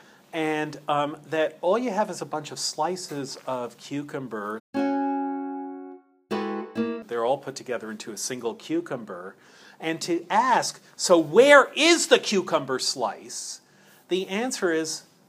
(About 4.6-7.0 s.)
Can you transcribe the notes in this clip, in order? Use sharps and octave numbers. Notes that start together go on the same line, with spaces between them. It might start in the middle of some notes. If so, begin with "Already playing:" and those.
C#4 F#4 G#5
G#3 E4 F#4 G4 A4 B4
A#3 E4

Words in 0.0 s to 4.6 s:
And um, that all you have is a bunch of slices of cucumber.